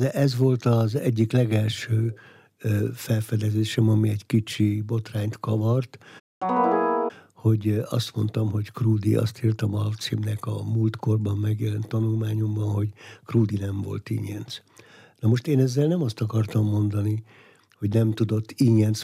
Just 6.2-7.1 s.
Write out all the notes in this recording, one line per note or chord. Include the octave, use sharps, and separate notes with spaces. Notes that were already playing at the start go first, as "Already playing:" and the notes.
F#3
B3
A#3
E4
G#4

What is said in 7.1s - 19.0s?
hogy azt mondtam, hogy Krúdi, azt írtam a címnek a múltkorban megjelent tanulmányomban, hogy Krúdi nem volt ínyenc. Na most én ezzel nem azt akartam mondani, hogy nem tudott ingyenc